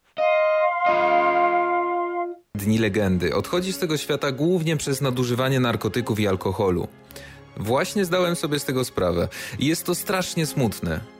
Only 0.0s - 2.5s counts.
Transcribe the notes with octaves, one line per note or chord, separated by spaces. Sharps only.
D#5 F5 C6
F4 D#5